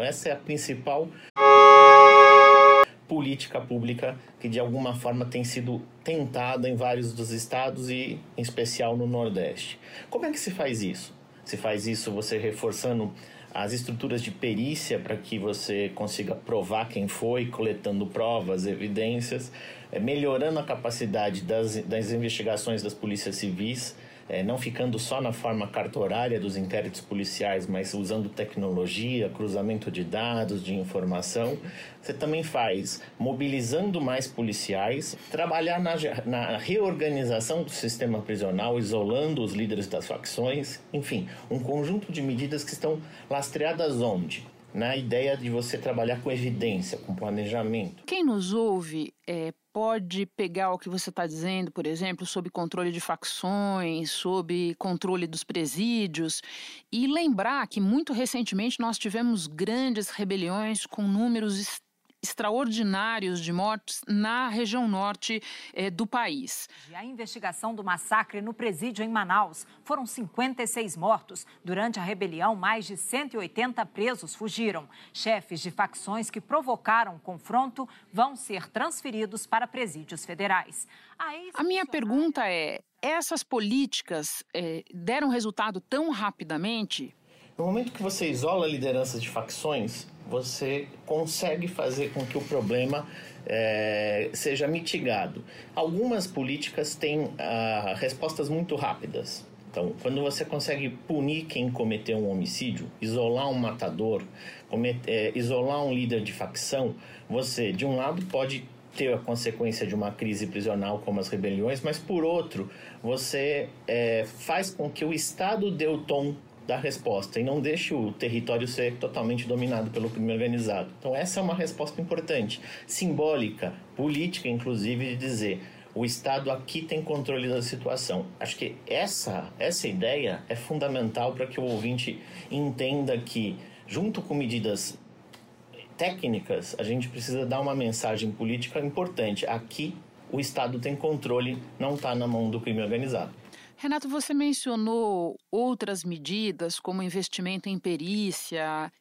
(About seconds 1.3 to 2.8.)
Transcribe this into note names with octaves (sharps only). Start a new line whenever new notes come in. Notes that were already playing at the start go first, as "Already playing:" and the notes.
G#4 C#5